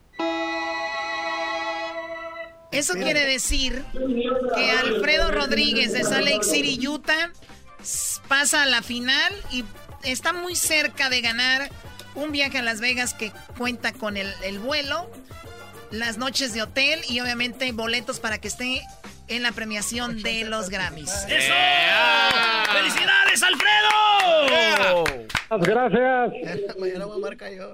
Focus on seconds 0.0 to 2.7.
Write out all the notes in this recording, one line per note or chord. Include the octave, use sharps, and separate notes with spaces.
E4 G#4 E5 B5 C#6 B6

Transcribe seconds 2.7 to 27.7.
Eso quiere decir que Alfredo Rodríguez de Salt Lake City, Utah, pasa a la final y está muy cerca de ganar un viaje a Las Vegas que cuenta con el, el vuelo, las noches de hotel y obviamente boletos para que esté en la premiación de los Grammys. ¡Eso! ¡Felicidades, Alfredo! Gracias. Mañana voy a marcar yo.